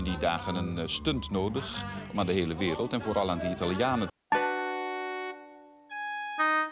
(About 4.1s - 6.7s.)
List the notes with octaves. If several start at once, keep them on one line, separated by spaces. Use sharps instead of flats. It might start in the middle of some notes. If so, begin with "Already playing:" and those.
D4 F#4 B4 A5 A6
G#5
D#4